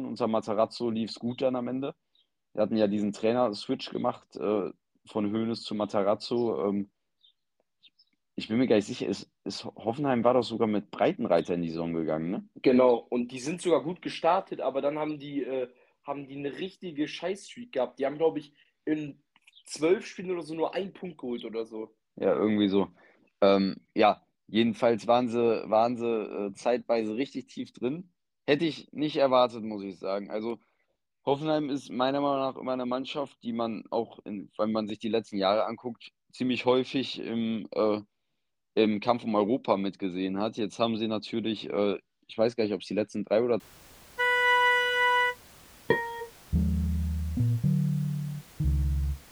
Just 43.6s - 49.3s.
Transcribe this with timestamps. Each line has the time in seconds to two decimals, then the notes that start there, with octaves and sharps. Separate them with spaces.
44.19 B4 B5
45.90 A#4
46.53 D#2 F3 G#3
47.37 A#2 B3
47.64 D3 F#3
48.60 C#2 D#3